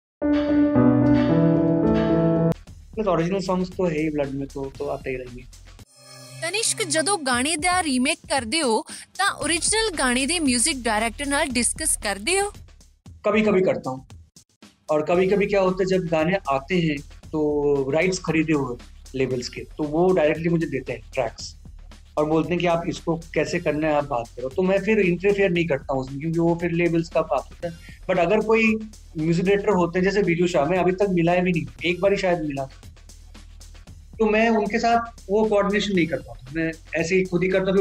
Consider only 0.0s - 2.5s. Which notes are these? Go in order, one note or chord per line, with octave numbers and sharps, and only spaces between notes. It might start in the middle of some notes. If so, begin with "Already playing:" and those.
D4
D4
B2
D4
E3
E3
A3
E3
E3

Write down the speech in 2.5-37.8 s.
प्लस ओरिजिनल सॉन्ग्स तो है ही ब्लड में तो तो आते ही रहेंगे ਤਨਿਸ਼ਕ ਜਦੋਂ ਗਾਣੇ ਦਾ ਰੀਮੇਕ ਕਰਦੇ ਹੋ ਤਾਂ origignal ਗਾਣੇ ਦੇ 뮤직 ਡਾਇਰੈਕਟਰ ਨਾਲ ਡਿਸਕਸ ਕਰਦੇ ਹੋ कभी कभी करता हूँ। और कभी कभी क्या होता है, जब गाने आते हैं तो राइट्स खरीदे हुए लेबल्स के तो वो डायरेक्टली मुझे देते हैं ट्रैक्स और बोलते हैं कि आप इसको कैसे करना है, आप बात करो। तो मैं फिर इंटरफेयर नहीं करता हूँ उसमें, क्योंकि वो फिर लेबल्स का बात होता है। बट अगर कोई म्यूज़िक डायरेक्टर होते हैं, जैसे बीजू शाह में अभी तक मिला है भी नहीं, एक बार ही शायद मिला था। तो मैं उनके साथ वो कोऑर्डिनेशन नहीं करता मैं ऐसे ही खुद ही करता हूँ